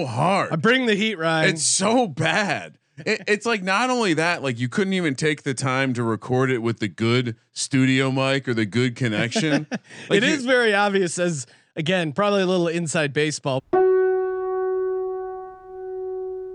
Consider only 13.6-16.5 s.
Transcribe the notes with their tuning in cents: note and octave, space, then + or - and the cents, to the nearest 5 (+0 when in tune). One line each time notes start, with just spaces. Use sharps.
F#4 +20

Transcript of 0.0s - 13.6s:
hard. I bring the heat, Ryan. It's so bad. It, it's like not only that, like you couldn't even take the time to record it with the good studio mic or the good connection. Like it you- is very obvious as again probably a little inside baseball